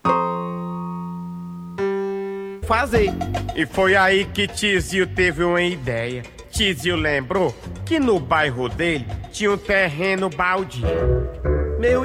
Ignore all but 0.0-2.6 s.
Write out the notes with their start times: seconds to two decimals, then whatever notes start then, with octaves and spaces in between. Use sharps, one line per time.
0.05 F2 C5 A#5 C#6 D#6
1.78 G3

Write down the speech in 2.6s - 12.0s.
fazer. E foi aí que Tizio teve uma ideia. Tizio lembrou que no bairro dele tinha um terreno baldio. Meu